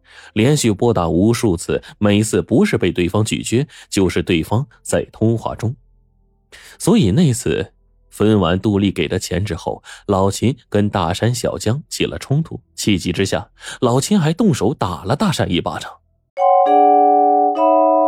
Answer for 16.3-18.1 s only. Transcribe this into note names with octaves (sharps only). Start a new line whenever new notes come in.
C#5 F#5 G5 C6
D4 G#4 D5 F#5 G5
D#4 C#5 E5 F#5 B5